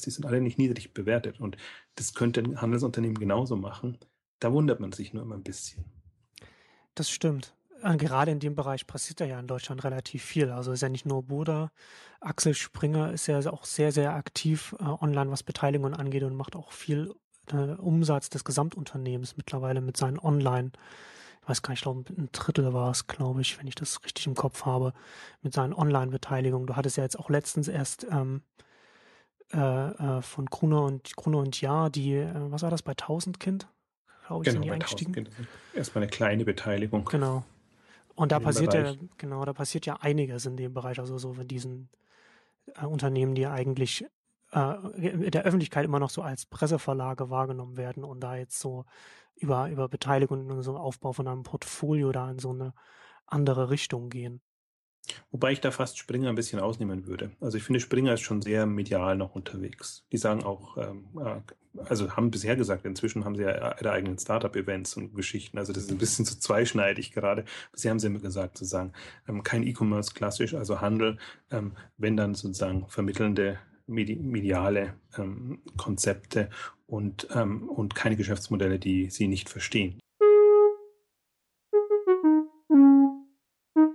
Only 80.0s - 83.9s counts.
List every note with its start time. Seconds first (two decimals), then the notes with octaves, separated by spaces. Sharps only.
80.21 G#4
81.73 G#4
81.90 G#4
82.07 F#4
82.23 D#4
82.70 D#4
82.74 C#4
83.76 D#4